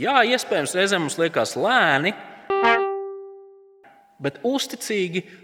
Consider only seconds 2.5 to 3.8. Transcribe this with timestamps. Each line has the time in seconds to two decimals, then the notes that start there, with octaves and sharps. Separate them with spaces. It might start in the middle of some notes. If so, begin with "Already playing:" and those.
Already playing: G4
2.63 A#3